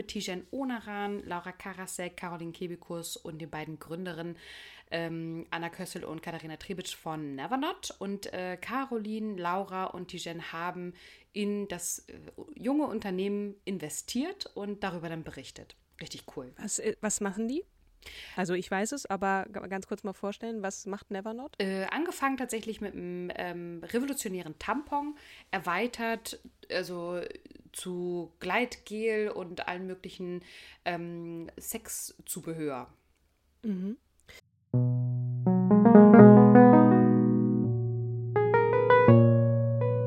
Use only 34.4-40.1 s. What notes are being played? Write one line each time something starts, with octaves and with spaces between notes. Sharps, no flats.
B2
F#3
G#3
A#3
G#3
A#3
B2 G#3
B3
B3
D#4
F#4
A#2
G#4
A#4
B4
B4
A#2 C#5
B4